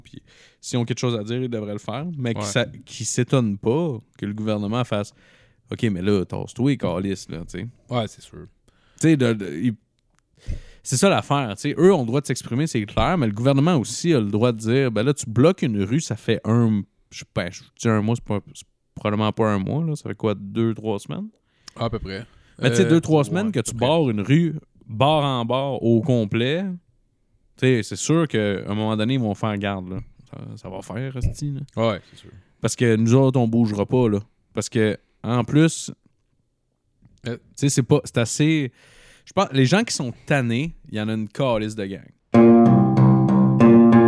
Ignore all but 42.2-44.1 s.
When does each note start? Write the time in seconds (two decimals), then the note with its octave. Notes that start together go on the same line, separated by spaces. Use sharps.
42.34 A#2
42.66 C2
42.97 C2
43.29 C2
43.60 A#2
43.92 A#2